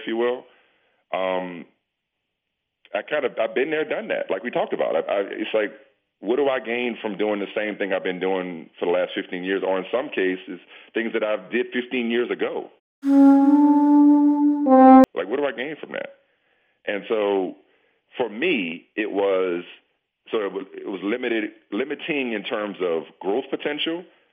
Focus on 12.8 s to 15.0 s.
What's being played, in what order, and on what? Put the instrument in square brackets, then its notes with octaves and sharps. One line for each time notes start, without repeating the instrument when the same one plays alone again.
[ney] C#4
D4
[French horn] C4